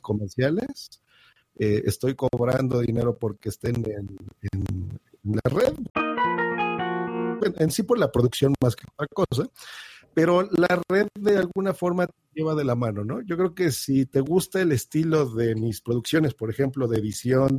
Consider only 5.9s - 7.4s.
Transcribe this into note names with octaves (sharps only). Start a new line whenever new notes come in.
A#3 D#4 D#5
B4 B5
F3
A#4 A#5
A#3
G#4 G#5
F3 F#4 F#5
A#3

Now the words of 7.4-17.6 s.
en sí por la producción más que otra cosa, pero la red de alguna forma te lleva de la mano, ¿no? Yo creo que si te gusta el estilo de mis producciones, por ejemplo, de edición,